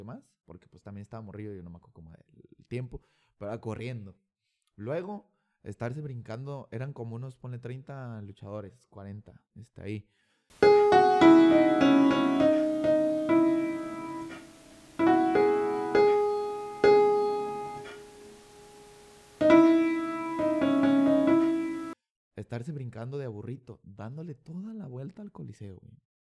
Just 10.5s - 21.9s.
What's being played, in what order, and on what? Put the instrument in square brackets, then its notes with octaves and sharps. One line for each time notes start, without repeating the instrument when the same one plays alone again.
[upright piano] G#4
F#4
E4
D#4
C#4
C#4
D#4
D#4
E4
E4
F#4
G#4
G#4
G#4
D#4
E4
D#4
C#4
C#4
D#4
E4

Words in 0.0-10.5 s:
más, porque pues también estaba morrido yo no me acuerdo como del tiempo, pero era corriendo. Luego, estarse brincando, eran como unos, ponle 30 luchadores, 40, está ahí.